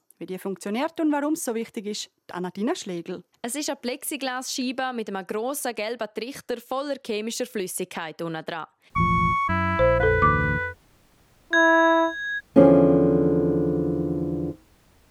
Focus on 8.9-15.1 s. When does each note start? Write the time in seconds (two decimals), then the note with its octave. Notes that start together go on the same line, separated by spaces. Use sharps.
8.96 E1 A1 F3 C#6
9.49 F#2 E4
9.79 A#1 C5
10.00 F2 A4 B4
10.22 A1 D2 D6
11.53 E4 G#6
12.56 E2 D3 F3 C#4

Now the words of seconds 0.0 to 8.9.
Wie die funktioniert und warum es so wichtig ist, Anatina Schlegel. Es ist eine Plexiglasscheibe mit einem grossen gelben Trichter voller chemischer Flüssigkeit unten dran.